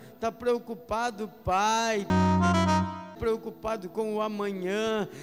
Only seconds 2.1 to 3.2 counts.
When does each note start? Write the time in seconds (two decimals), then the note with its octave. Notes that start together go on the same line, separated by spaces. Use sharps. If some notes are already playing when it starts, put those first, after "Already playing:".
Already playing: F#2 D#4
2.41 F4
2.54 E4
2.66 D#4